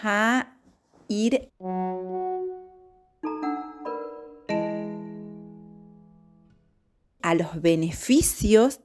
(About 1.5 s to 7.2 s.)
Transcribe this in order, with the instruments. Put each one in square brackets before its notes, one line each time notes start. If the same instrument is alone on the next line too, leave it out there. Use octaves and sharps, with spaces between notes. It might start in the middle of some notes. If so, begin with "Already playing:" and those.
[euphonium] F#3
F#4
[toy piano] D#4 A4 A#5
D4 F#5 E6
A#4 B4 D5 B5
[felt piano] E3 [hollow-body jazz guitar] G#3 [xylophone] D#5 A5 D7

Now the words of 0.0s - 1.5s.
a ir